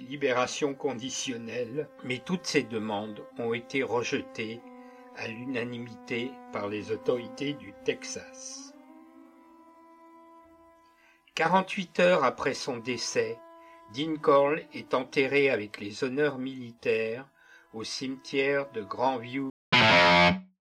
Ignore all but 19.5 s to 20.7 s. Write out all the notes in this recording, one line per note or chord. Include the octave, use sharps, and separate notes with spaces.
B2
A2
F2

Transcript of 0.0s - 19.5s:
libération conditionnelle, mais toutes ces demandes ont été rejetées à l'unanimité par les autorités du Texas. 48 heures après son décès, Dean Corll est enterré avec les honneurs militaires au cimetière de Grandview